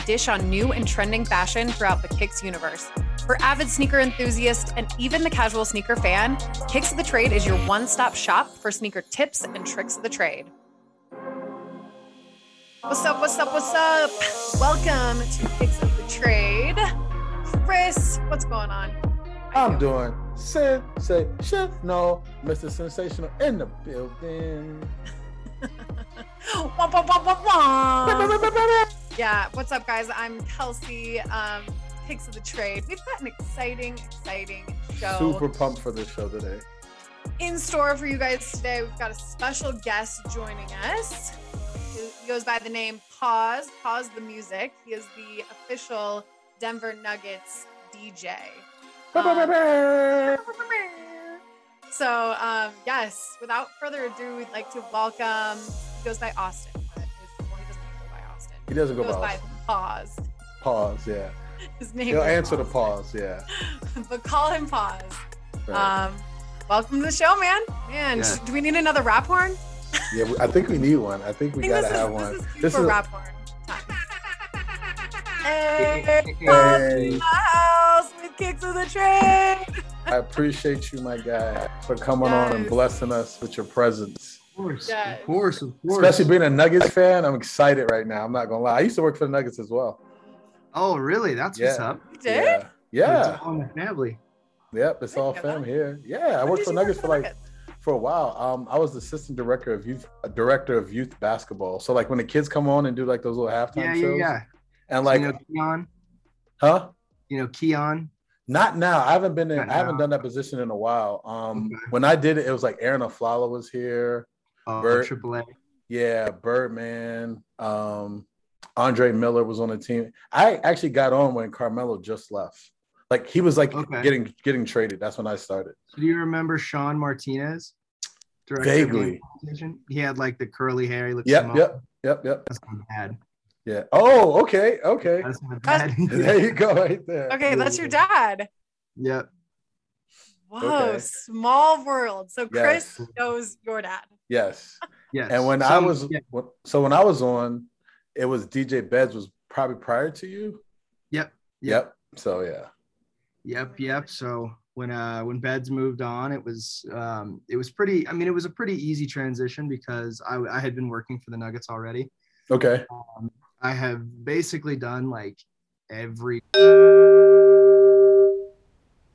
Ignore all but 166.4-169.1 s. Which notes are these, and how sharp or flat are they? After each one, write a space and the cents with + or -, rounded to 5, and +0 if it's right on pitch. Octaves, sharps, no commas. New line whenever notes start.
G4 +0 D#5 -10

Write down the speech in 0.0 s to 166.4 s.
dish on new and trending fashion throughout the Kicks universe. For avid sneaker enthusiasts and even the casual sneaker fan, Kicks of the Trade is your one stop shop for sneaker tips and tricks of the trade. What's up? What's up? What's up? Welcome to Kicks of the Trade. Chris, what's going on? I'm doing sensation. No, Mr. Sensational in the building. Wah, wah, wah, yeah, what's up, guys? I'm Kelsey. Um, Kicks of the Trade. We've got an exciting, exciting show Super pumped for this show today. in store for you guys today. We've got a special guest joining us. He goes by the name Pause. Pause the music. He is the official Denver Nuggets DJ. Um, so, um, yes, without further ado, we'd like to welcome. He goes by Austin. But his, well, he doesn't go by Austin. He doesn't go He goes by by Austin. Pause. Pause, yeah. His name. He'll is answer the pause, yeah. but call him Pause. Right. Um, welcome to the show, man. Man, Yeah. do we need another rap horn? yeah, I think we need one. I think we I think gotta this have one. This is, This is rap horn. Hey, Hey, the house with kicks of the trade. I appreciate you, my guy, for coming on and blessing us with your presence. Of course, Yes. of course, of course. Especially being a Nuggets fan, I'm excited right now. I'm not gonna lie. I used to work for the Nuggets as well. oh, really? That's what's Yeah. up. You did? Yeah. It's Yeah. all in the family. Yep. It's all know fam that. here. Yeah. I When worked for Nuggets for like Nuggets? for a while. Um, I was assistant director of youth, uh, director of youth basketball. So like when the kids come on and do like those little halftime Yeah, yeah, shows, yeah. And Like, you know, Keon. huh? You know, Keon. Not now. I haven't been in. Not I haven't now. done that position in a while. Um, Okay. when I did it, it was like Arron Afflalo was here. Uh, Bert. Triple A. Yeah, Birdman. Um, Andre Miller was on the team. I actually got on when Carmelo just left. Like he was like Okay. getting getting traded. That's when I started. Do you remember Sean Martinez? Vaguely. He had like the curly hair. He looked Yep, yep, yep, yep. That's my dad. Yeah. Oh, okay, okay. That's my dad. There you go, right there. Okay, that's your dad. yep. Whoa, Okay. small world. So Chris Yes. knows your dad. Yes. Yes. And when I was yeah. so when I was on, it was DJ Beds was probably prior to you. Yep. Yep. So yeah. Yep, yep. So when uh when Beds moved on, it was um it was pretty. I mean, it was a pretty easy transition because I I had been working for the Nuggets already. Okay. I have basically done like every